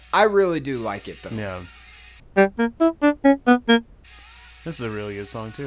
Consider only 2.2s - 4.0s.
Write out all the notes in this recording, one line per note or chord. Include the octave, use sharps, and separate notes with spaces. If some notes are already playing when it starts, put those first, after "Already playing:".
G3
A#3
E4
D4
C#4
B3
A#3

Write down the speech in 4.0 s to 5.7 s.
This is a really good song too.